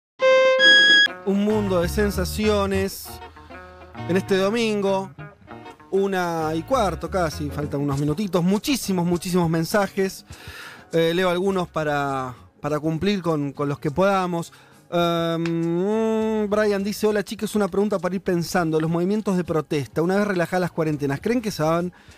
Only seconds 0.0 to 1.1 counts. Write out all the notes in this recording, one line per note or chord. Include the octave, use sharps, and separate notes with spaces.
C5
G#6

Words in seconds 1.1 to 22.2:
Un mundo de sensaciones. En este domingo, una y cuarto casi, faltan unos minutitos. Muchísimos, muchísimos mensajes. Eh, leo algunos para, para cumplir con, con los que podamos. Um, Brian dice: Hola chicos, una pregunta para ir pensando. Los movimientos de protesta, una vez relajadas las cuarentenas, ¿creen que se van